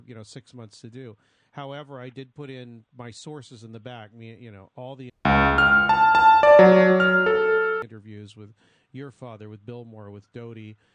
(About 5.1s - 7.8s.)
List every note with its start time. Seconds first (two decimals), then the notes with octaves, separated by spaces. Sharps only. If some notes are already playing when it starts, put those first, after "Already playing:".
5.25 C#2
5.58 F6
5.89 A5
6.15 A5
6.43 D5
6.59 F#3
7.00 F6
7.26 A4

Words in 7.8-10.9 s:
interviews with your father, with Bill Moore, with Doty,